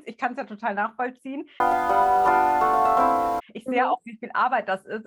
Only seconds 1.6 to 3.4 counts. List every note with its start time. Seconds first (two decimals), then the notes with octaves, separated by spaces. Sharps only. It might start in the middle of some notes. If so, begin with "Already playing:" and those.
Already playing: B3 D4 F4 G5
1.71 F5
1.89 G3 F#5
2.25 B3 D4 F4
2.61 A3 F#5
2.73 F5
2.85 E5
2.97 C4 E4 F5